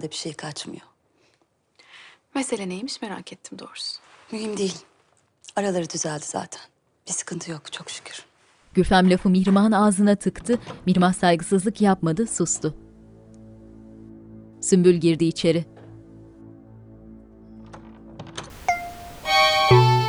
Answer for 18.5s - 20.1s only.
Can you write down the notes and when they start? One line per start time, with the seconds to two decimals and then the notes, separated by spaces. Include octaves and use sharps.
18.68 F5
19.26 D#5 G5 C#6
19.71 B2 A4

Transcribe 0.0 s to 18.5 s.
de bir şey kaçmıyor. Mesele neymiş merak ettim doğrusu. Mühim değil. Araları düzeldi zaten. Bir sıkıntı yok çok şükür. Gülfem lafı Mihrimah'ın ağzına tıktı. Mihrimah saygısızlık yapmadı, sustu. Sümbül girdi içeri.